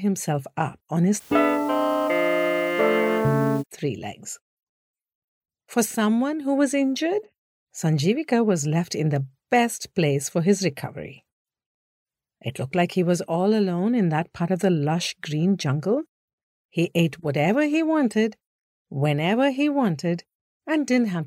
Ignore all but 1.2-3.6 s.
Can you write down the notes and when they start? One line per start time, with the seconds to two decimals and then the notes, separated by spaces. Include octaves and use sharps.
1.31 B3 D4 G#4 E5
1.69 C4 D#5
2.09 F3
2.79 A3 A4 D5 E5
3.25 C#3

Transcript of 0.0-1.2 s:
himself up on his